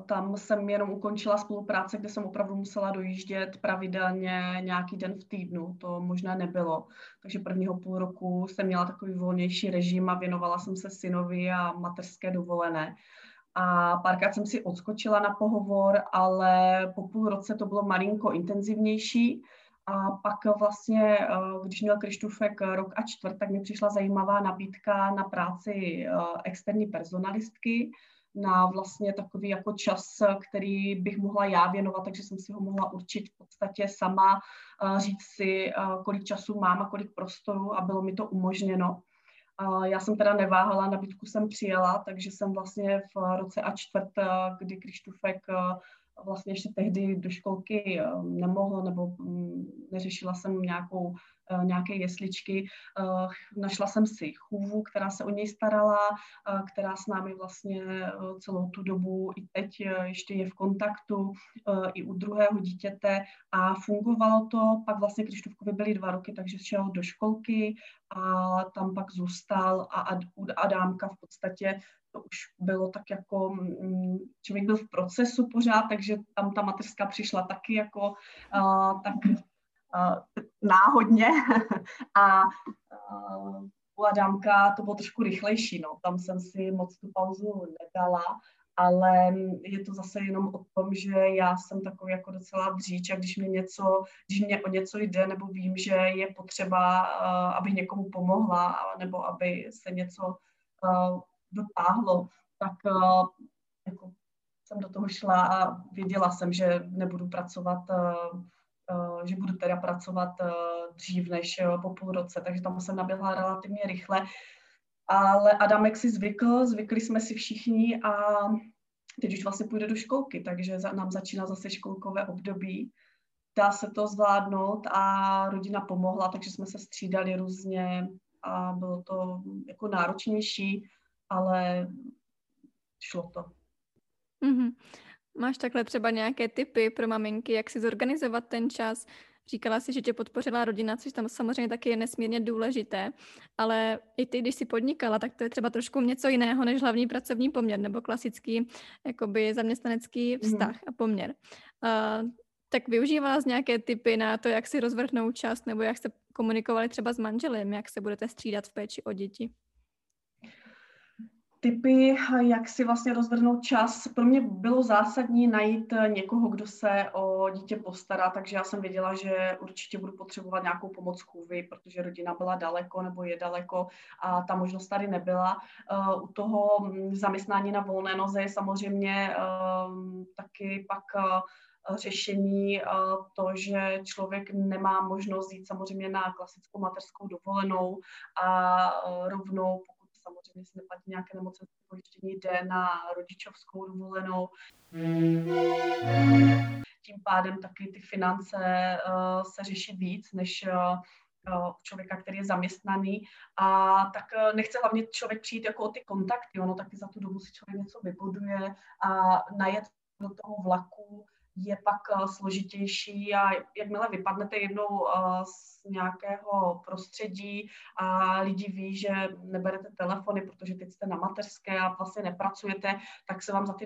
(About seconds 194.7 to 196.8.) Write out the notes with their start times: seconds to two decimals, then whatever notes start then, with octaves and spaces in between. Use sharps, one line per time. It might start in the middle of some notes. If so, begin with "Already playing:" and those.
194.91 E3
195.43 F4 B4 F#5
196.01 A#2 C#4 F5 A6 C#7